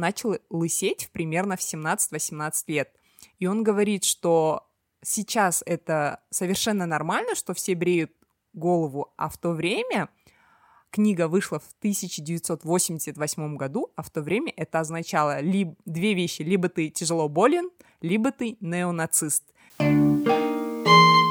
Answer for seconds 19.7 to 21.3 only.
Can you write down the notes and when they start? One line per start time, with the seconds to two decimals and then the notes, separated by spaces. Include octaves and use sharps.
19.80 D2 D4
20.26 A#3 D#4 A#4 G5
20.86 E3 G#4 C6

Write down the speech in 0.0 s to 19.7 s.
начал лысеть примерно в 17-18 лет. И он говорит, что сейчас это совершенно нормально, что все бреют голову, а в то время книга вышла в 1988 году, а в то время это означало либо, две вещи, либо ты тяжело болен, либо ты неонацист.